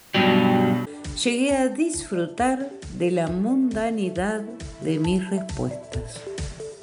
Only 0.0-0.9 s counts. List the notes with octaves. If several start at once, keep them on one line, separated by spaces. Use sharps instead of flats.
G2 B2 F#3 G3